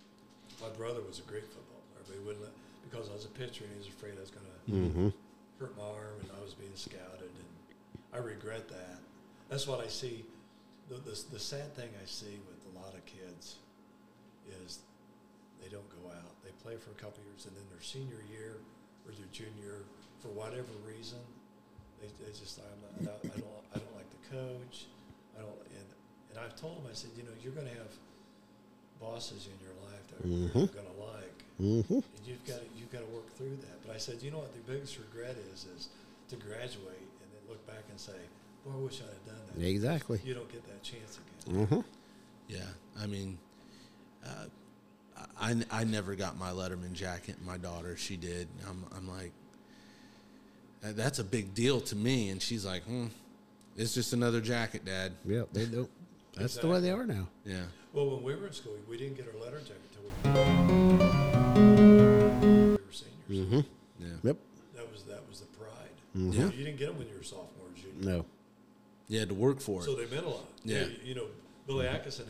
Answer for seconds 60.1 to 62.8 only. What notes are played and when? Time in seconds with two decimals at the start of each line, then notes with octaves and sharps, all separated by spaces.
60.24 C#3
60.35 C5
60.46 F2
60.69 F#3
60.90 F2
61.00 D5
61.12 C#3
61.33 B2
61.56 G#3
61.77 G#3
61.99 B2
62.20 B2
62.42 G#3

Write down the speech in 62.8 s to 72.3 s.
we were seniors. Mm-hmm. yeah, Yep. That was that was the pride. Yeah. You didn't get them when you were sophomore junior. No. You had to work for it. So they meant a lot. Yeah. You, you know, Billy Atkinson